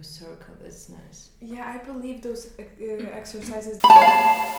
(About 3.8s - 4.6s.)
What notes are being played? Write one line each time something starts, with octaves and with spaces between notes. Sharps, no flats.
B5
A5
C#5
F5
A5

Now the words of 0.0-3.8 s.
circle that's nice Yeah, I believe those uh, exercises